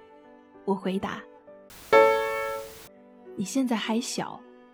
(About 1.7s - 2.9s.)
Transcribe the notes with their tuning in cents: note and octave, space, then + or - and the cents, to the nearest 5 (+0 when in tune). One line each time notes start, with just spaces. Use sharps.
A4 +15 C#5 +0